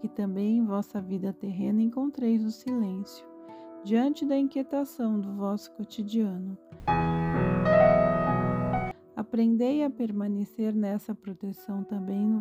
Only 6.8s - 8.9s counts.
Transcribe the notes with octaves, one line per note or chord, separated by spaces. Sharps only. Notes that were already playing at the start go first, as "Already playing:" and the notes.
E2 G#5
B2 F#3
D#5
E5
E2 F#5
B2 F#3 G#5
F#5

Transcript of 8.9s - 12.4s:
aprendei a permanecer nessa proteção também no